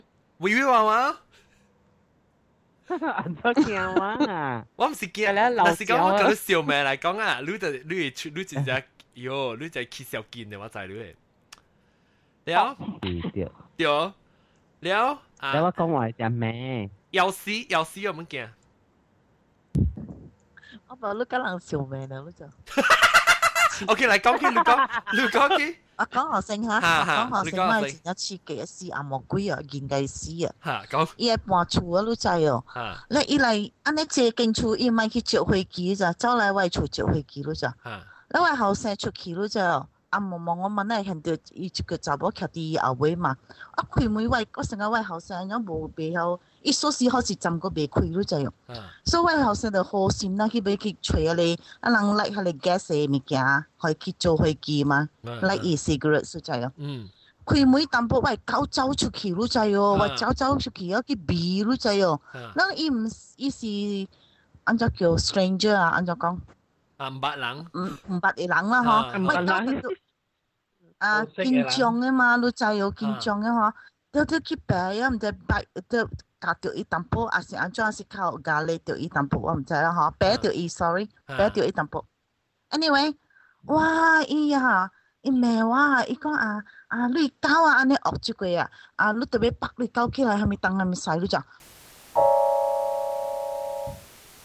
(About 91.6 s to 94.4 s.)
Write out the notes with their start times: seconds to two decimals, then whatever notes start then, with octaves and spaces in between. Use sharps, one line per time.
92.16 C#5 D5 E5 G#5 A#5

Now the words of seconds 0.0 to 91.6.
会会话话。人都惊啊！我唔是惊，但是讲我讲笑命嚟讲啊，你就你系你真系哟，你就系揭笑见嘅我就系你。了对对，对了你啊，我讲话只咩？有时有时有冇惊？我话你可能笑命啊，你就。OK，嚟讲起，你讲，你讲起， 我講學聲嚇，哈哈講學聲，我你講學聲係前一次嘅試阿魔鬼啊，現計師啊，嚇咁伊係搬厝啊，都知哦。嚇你伊嚟安尼借間厝，伊咪去借飛機咋，走嚟外厝借飛機咯咋。嚇你生出去咯咋？阿毛毛我问你看到伊一个查某徛伫伊后尾嘛，啊开门位，我成个位后生有无备后，伊锁匙好似浸个未开咯咋样。吓 所以位后生就好心啦，去俾佢吹啊你，啊人嚟下你 gas 嘅物件，可以去做飞机嘛，嚟 e cigarette 所在啊。嗯开门淡薄喂狗走出去咯滞哦，啊喂走走出去有啲鼻咯滞哦。吓那伊唔伊是 按照叫 stranger 啊，按照讲啊 唔捌人唔唔捌嘅人啦啊嗬，喂唔捌人狗就啊好识嘅人紧张嘅嘛，咯滞哦紧张嘅嗬，都都去病啊，唔知白都 夹到伊淡薄，还是安怎是靠咖喱到伊淡薄，我唔知啦嗬，病到伊 sorry，啊病到伊淡薄。anyway，哇伊啊！伊骂我啊！伊讲啊啊，你狗啊，安尼恶即个啊！啊，你特别白你狗起来，系咪当系咪使你咋？